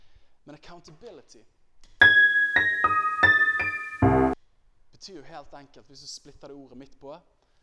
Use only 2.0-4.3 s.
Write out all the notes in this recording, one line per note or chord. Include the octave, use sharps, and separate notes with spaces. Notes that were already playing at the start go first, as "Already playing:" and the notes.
G#6
A#6
D#6
A6
D7
C2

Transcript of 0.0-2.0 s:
Men accountability